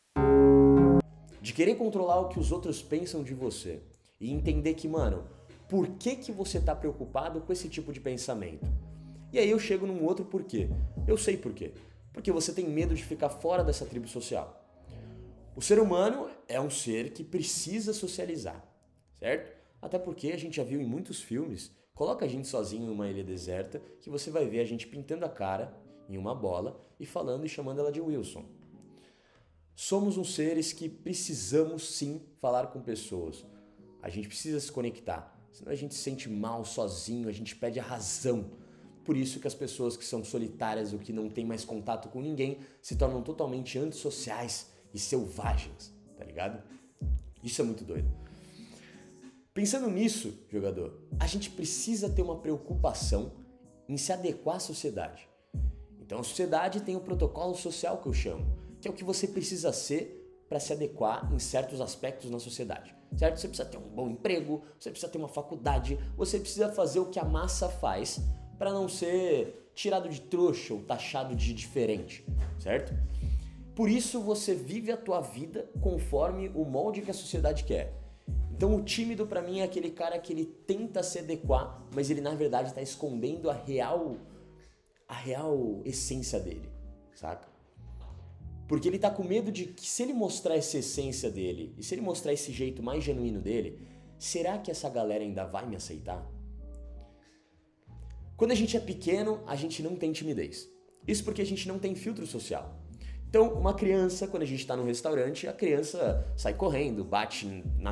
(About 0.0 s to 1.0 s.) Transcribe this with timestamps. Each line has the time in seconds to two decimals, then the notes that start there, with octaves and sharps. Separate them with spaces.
0.16 C#2
0.77 F3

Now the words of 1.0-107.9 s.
De querer controlar o que os outros pensam de você. E entender que, mano, por que, que você tá preocupado com esse tipo de pensamento? E aí eu chego num outro porquê. Eu sei porquê. Porque você tem medo de ficar fora dessa tribo social. O ser humano é um ser que precisa socializar, certo? Até porque a gente já viu em muitos filmes Coloca a gente sozinho em uma ilha deserta que você vai ver a gente pintando a cara em uma bola e falando e chamando ela de Wilson. Somos uns seres que precisamos sim falar com pessoas. A gente precisa se conectar, senão a gente se sente mal sozinho, a gente perde a razão. Por isso que as pessoas que são solitárias ou que não têm mais contato com ninguém se tornam totalmente antissociais e selvagens, tá ligado? Isso é muito doido. Pensando nisso, jogador, a gente precisa ter uma preocupação em se adequar à sociedade. Então a sociedade tem o protocolo social que eu chamo, que é o que você precisa ser para se adequar em certos aspectos na sociedade. Certo? Você precisa ter um bom emprego, você precisa ter uma faculdade, você precisa fazer o que a massa faz para não ser tirado de trouxa ou taxado de diferente, certo? Por isso você vive a tua vida conforme o molde que a sociedade quer. Então o tímido para mim é aquele cara que ele tenta se adequar, mas ele na verdade está escondendo a real a real essência dele, saca? Porque ele tá com medo de que se ele mostrar essa essência dele e se ele mostrar esse jeito mais genuíno dele, será que essa galera ainda vai me aceitar? Quando a gente é pequeno, a gente não tem timidez. Isso porque a gente não tem filtro social. Então, uma criança, quando a gente está no restaurante, a criança sai correndo, bate na